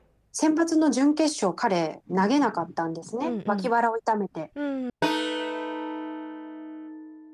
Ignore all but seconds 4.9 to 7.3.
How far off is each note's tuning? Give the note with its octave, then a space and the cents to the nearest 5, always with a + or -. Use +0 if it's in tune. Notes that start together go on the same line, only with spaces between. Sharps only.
A3 +0 D#4 +0 B4 +0